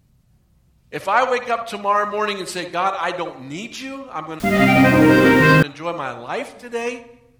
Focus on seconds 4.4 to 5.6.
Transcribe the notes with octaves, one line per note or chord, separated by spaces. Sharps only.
G3 F5
D#5
C3 F5
G5
F2 D#5
C5
D#4
A#4
G4 C5
C4 A#4
D#3 C5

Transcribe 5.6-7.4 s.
to enjoy my life today,